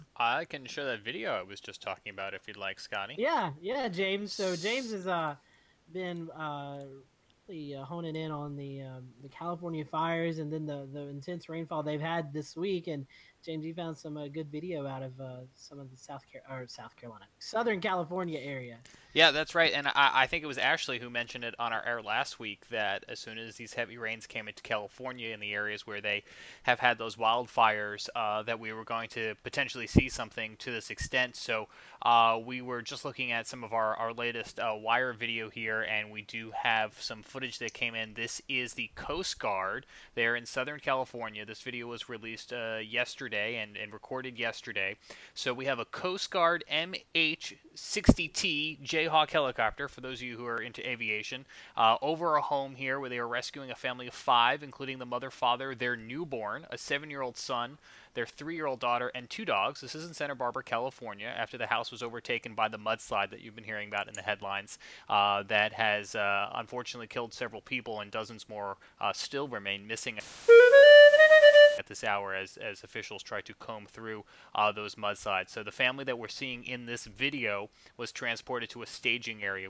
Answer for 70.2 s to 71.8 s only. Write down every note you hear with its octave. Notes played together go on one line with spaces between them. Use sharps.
A#4
B4
C#5
D5
D5
D#5
D#5
D5
D5